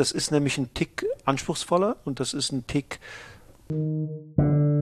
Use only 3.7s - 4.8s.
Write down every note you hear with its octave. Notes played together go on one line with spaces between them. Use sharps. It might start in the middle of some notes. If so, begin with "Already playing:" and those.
Already playing: D#3
D3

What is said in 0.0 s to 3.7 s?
Das ist nämlich ein Tick anspruchsvoller und das ist ein Tick,